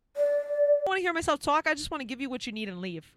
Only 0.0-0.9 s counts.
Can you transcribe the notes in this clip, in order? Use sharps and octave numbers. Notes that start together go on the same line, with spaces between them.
D5